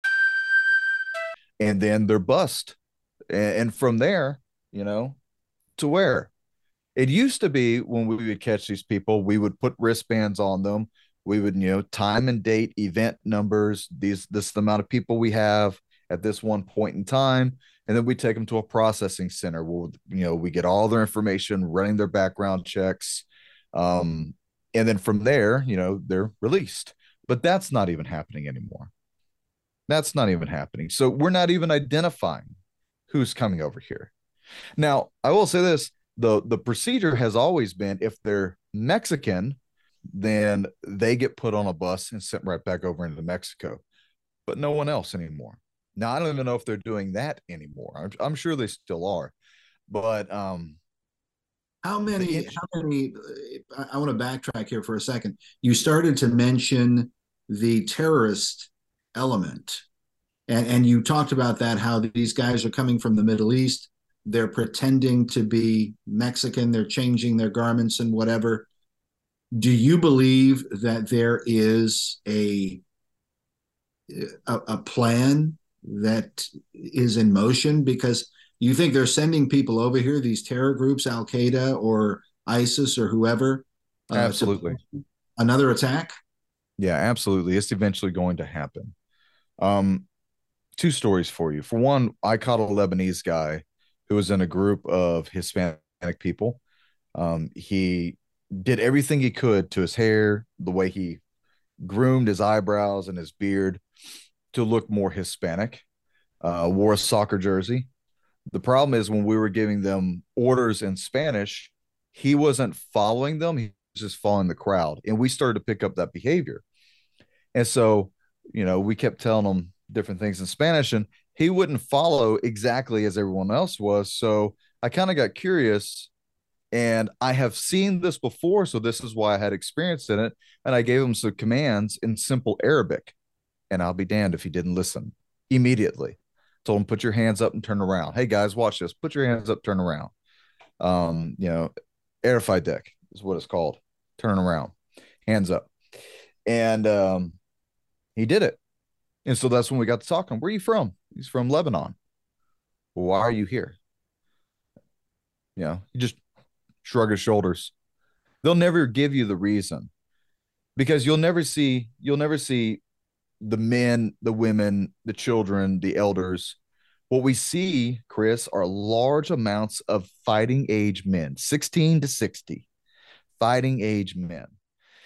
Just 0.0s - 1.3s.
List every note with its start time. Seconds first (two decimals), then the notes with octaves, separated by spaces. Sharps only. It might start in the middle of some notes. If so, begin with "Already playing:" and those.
0.04 G6
1.14 E5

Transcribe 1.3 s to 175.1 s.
and then they're bussed. And from there, you know, to where? It used to be when we would catch these people, we would put wristbands on them. We would, you know, time and date, event numbers. These, this is the amount of people we have at this one point in time, and then we take them to a processing center. Where, you know, we get all their information, running their background checks, um, and then from there, you know, they're released. But that's not even happening anymore. That's not even happening. So we're not even identifying who's coming over here. Now, I will say this, the the procedure has always been if they're Mexican, then they get put on a bus and sent right back over into Mexico. But no one else anymore. Now, I don't even know if they're doing that anymore. I'm, I'm sure they still are. But um how many how many I, I want to backtrack here for a second. You started to mention the terrorist element. And, and you talked about that, how these guys are coming from the Middle East. they're pretending to be Mexican, they're changing their garments and whatever. Do you believe that there is a a, a plan that is in motion because you think they're sending people over here, these terror groups, Al Qaeda or ISIS or whoever? Uh, absolutely. Another attack? Yeah, absolutely. It's eventually going to happen. Um, two stories for you. For one, I caught a Lebanese guy who was in a group of Hispanic people. Um, he did everything he could to his hair, the way he groomed his eyebrows and his beard to look more Hispanic. Uh, wore a soccer jersey. The problem is when we were giving them orders in Spanish, he wasn't following them. He was just following the crowd. And we started to pick up that behavior. And so, you know, we kept telling him different things in Spanish and he wouldn't follow exactly as everyone else was. So I kind of got curious and I have seen this before. So this is why I had experience in it. And I gave him some commands in simple Arabic and I'll be damned if he didn't listen immediately. Told him, put your hands up and turn around. Hey guys, watch this. Put your hands up, turn around. Um, you know, Erfeidek is what it's called. Turn around, hands up. And um, he did it. And so that's when we got to talking. Where are you from? He's from Lebanon. Well, why are you here? You know, he just shrug his shoulders. They'll never give you the reason because you'll never see you'll never see the men, the women, the children, the elders. What we see, Chris, are large amounts of fighting age men, 16 to 60, fighting age men.